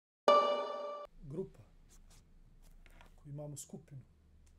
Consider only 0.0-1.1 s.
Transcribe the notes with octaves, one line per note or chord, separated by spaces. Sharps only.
D5